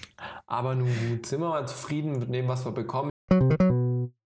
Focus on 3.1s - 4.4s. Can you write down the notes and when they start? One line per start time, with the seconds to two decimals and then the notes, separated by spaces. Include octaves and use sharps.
3.31 F#3
3.41 C3
3.50 D#3
3.60 F#3
3.70 B2